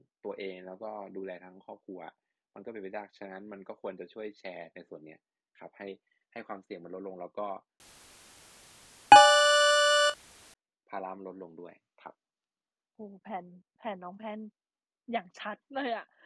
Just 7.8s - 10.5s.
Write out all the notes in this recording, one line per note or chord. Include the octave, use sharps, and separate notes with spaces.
D5 G#5 F#6